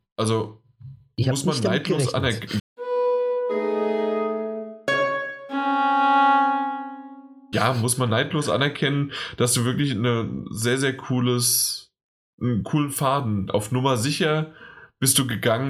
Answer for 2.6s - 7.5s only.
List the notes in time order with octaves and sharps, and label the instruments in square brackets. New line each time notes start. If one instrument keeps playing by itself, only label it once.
[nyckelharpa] B4
[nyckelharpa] A3 [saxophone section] D#4 G#4
[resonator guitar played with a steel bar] C#5
[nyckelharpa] C4 C#4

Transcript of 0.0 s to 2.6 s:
also Ich muss man neidlos anerkennen.